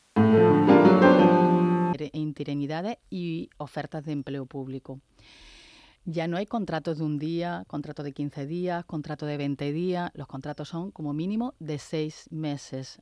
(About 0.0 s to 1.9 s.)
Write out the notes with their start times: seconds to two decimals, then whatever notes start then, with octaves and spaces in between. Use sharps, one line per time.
0.16 A2
0.33 F3 A3
0.50 D3
0.67 G3 A#3 D4 F4
0.85 F#3
1.02 B3 D4 G4 C5
1.19 F3